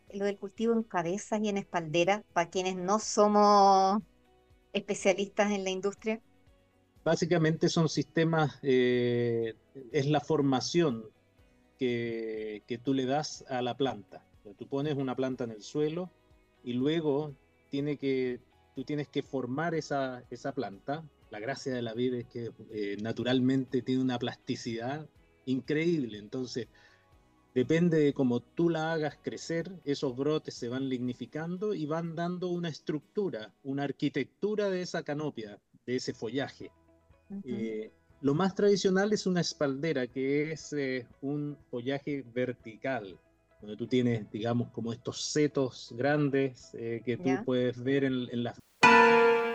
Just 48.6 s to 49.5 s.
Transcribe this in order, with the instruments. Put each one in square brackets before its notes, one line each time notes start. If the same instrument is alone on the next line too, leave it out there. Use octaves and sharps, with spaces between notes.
[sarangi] A#3 [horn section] A#4 [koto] B4 [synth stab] A5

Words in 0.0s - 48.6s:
lo del cultivo en cabezas y en espalderas para quienes no somos especialistas en la industria? Básicamente son sistemas, eh, es la formación que, que tú le das a la planta Tú pones una planta en el suelo y luego tiene que, tú tienes que formar esa, esa planta. La gracia de la vida es que eh, naturalmente tiene una plasticidad increíble. Entonces, depende de cómo tú la hagas crecer, esos brotes se van lignificando y van dando una estructura, una arquitectura de esa canopia, de ese follaje. Eh, lo más tradicional es una espaldera, que es eh, un follaje vertical, donde tú tienes, digamos, como estos setos grandes eh, que tú puedes ver en, las